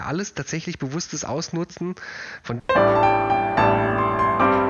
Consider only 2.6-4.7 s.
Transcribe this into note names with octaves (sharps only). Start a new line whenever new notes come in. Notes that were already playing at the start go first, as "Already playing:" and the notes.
C5
A1 A2 G3 D4 D5
A5
G5
G5
A1 A2 G3 D4 A5
C6
C6
G2 G3 C4 D6